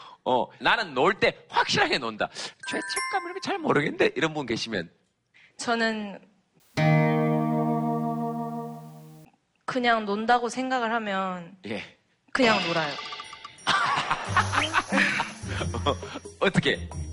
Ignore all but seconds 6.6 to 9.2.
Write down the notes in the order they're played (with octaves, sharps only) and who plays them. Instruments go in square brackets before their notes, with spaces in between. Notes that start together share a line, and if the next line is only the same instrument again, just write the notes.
[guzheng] D#3 [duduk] A#3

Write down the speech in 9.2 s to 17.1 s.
그냥 논다고 생각을 하면 예. 그냥 놀아요. 어떻게?